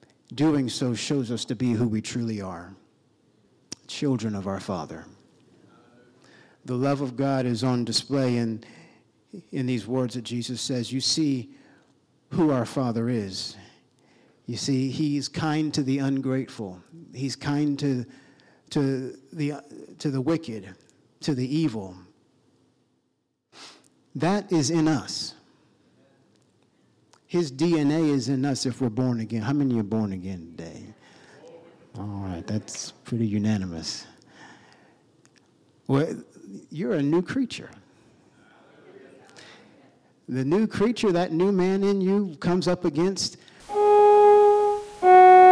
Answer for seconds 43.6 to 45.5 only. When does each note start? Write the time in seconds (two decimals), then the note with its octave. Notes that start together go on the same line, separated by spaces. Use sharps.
43.74 G#4
45.05 F#4